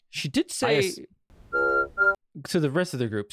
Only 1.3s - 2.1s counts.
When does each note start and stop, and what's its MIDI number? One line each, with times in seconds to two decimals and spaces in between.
1.53 1.81 37
1.53 1.81 89
1.99 2.10 55
1.99 2.10 89